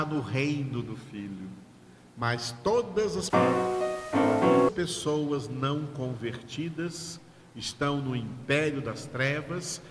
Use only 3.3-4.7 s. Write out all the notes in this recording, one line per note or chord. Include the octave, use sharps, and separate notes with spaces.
G#2 B2 F#3 C4 D#5 D6
F#4
D#5
A1 A3 C4 D4 A4 A#4
B2 E3 F#3 C4 C#4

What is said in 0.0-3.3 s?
no reino do Filho. Mas todas as